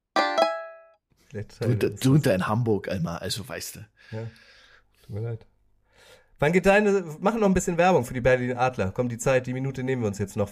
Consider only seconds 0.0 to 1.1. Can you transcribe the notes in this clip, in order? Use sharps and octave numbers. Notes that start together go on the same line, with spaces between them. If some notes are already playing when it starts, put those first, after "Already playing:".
D4 F4 G4
E5 G#5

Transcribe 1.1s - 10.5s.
Du, du unter in Hamburg einmal, also weißt du. Ja, tut mir leid. Wann geht deine, machen noch ein bisschen Werbung für die Berlin Adler. Kommt die Zeit, die Minute nehmen wir uns jetzt noch.